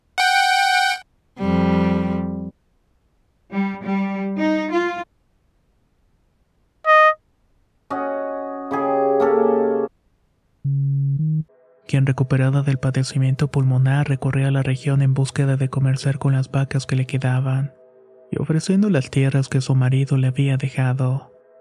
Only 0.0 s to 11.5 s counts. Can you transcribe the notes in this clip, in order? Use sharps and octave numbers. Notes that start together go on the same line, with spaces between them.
F#5 G5
F2 G3
G3
G3
D#4
F4
D#5
C#4 F#4 D#5
C#3 G4 G#4
A#3 C#4 A4
C#3
D#3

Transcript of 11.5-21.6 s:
quien recuperada del padecimiento pulmonar recorría la región en búsqueda de comerciar con las vacas que le quedaban, y ofreciendo las tierras que su marido le había dejado.